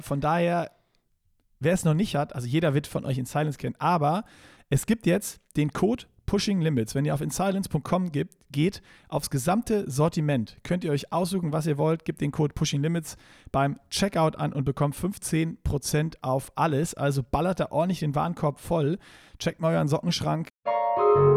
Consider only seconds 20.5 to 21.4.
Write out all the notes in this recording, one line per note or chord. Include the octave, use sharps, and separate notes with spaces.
C#5 D5 F5 G#5 A#5 C#6
F#4 G#4 C6 D#6 E6
F#1 F#4 A4 E5